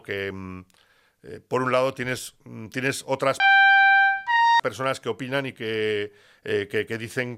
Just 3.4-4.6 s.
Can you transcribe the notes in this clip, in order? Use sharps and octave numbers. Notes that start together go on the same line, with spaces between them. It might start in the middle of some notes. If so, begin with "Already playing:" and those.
Already playing: G5
A#5